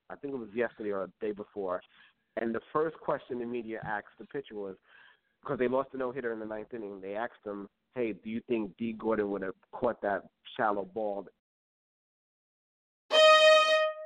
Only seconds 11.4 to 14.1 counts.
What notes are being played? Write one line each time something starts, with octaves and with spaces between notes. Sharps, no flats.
D#5